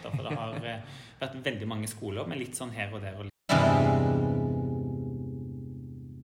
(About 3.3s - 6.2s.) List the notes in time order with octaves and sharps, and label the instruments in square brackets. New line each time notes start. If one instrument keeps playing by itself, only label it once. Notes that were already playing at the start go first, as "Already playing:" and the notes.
[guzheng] E2 G2 C3 G3 G#3 E4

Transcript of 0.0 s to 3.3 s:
For det har eh, vært veldig mange skoler med litt sånn her og der og